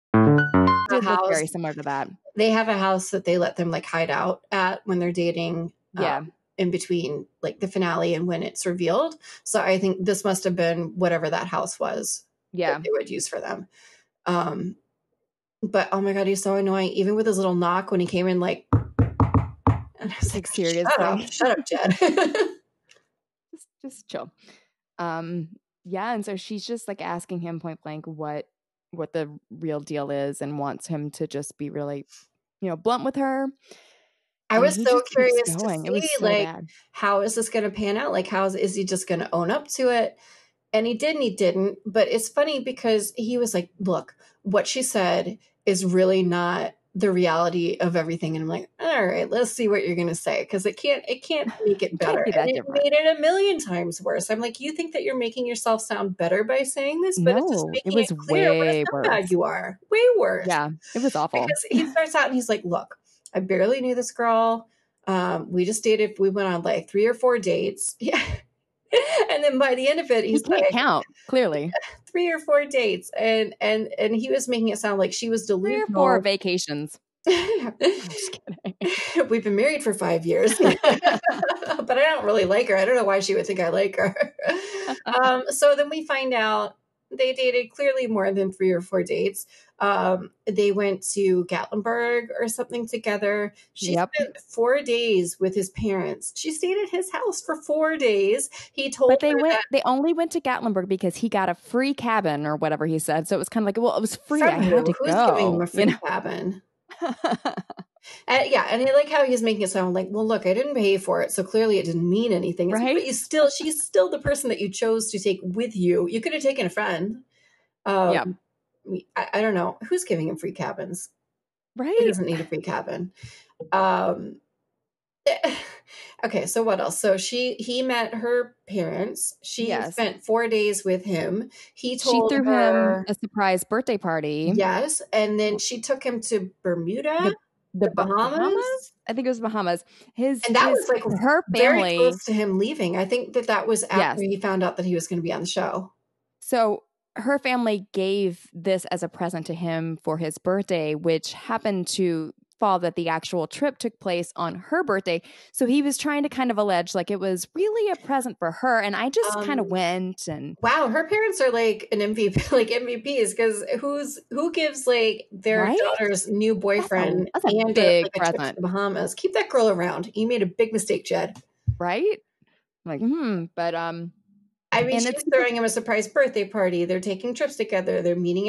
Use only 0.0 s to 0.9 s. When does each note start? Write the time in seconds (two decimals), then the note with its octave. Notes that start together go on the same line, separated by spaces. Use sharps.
0.14 A2
0.27 D3
0.38 F#6
0.54 F#2
0.67 C6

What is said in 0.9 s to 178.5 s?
it a did look house. very similar to that. They have a house that they let them like hide out at when they're dating. Yeah. in between like the finale and when it's revealed. So I think this must have been whatever that house was Yeah. they would use for them. Um, but oh my god, he's so annoying. Even with his little knock when he came in, like, and I was Like, seriously, shut up, shut up, Jed. just just chill. Um yeah, and so she's just like asking him point blank what what the real deal is and wants him to just be really, you know, blunt with her. I And was so curious to see, so like, bad. how is this going to pan out? Like, how is, is he just going to own up to it? And he did and he didn't. But it's funny because he was like, look, what she said is really not the reality of everything. And I'm like, all right, let's see what you're going to say. Cause it can't, it can't make it It better. be and it made it a million times worse. I'm like, you think that you're making yourself sound better by saying this, but it's just No, it making was it, clear what way worse. you are. Way worse Yeah, it was awful. because he starts out and he's like, "Look, I barely knew this girl. Um, we just dated. We went on like three or four dates. Yeah." and then by the end of it, He he's can't like count, clearly. three or four dates, and and and he was making it sound like she was delusional. Three or four vacations. I'm just kidding. We've been married for five years, but I don't really like her. I don't know why she would think I like her. um, so then we find out they dated clearly more than three or four dates. Um, they went to Gatlinburg or something together. She Yep. spent four days with his parents. She stayed at his house for four days. He told But they her went. that They only went to Gatlinburg because he got a free cabin or whatever he said. So it was kind of like, well, it was free. I had who? to Who's giving him a free You cabin? yeah, and I like how he's making it sound like, well, look, I didn't pay for it, so clearly it didn't mean anything. It's Right? But you still, she's still the person that you chose to take with you. You could have taken a friend. Um, Yeah. I, I don't know who's giving him free cabins. Right. He doesn't need a free cabin. Um, okay, so what else? So she he met her parents. She Yes. spent four days with him. He She told threw her him a surprise birthday party. yes, and then she took him to Bermuda, The, the Bahamas. I think it was Bahamas. His And that his- was, like, her very family. close to him leaving. I think that that was after Yes. he found out that he was going to be on the show. So her family gave this as a present to him for his birthday, which happened to fall that the actual trip took place on her birthday. So he was trying to kind of allege like it was really a present for her. And I just kind of Um, went and Wow, her parents are like an MVP, like MVPs, because who's who gives like their Right? daughter's new boyfriend that's a and big like, a trip to present. the Bahamas? Keep that girl around. You made a big mistake, Jed. right? Like, hmm. But um I mean, And she's throwing him a surprise birthday party. They're taking trips together. They're meeting